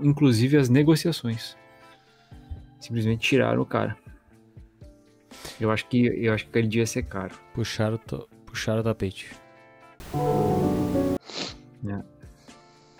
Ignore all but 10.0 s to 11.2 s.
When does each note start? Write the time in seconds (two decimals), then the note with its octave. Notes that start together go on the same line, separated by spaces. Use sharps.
10.14 D3
10.19 B4
10.26 G#1 A4
10.38 G#4
10.46 F#2 F#4
10.62 B3 D4
10.78 B2 D4
10.94 F#3 C#4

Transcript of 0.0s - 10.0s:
inclusive, as negociações simplesmente tiraram o cara. Eu acho que eu acho que ele devia ser caro. puxaram, o to- puxaram o tapete.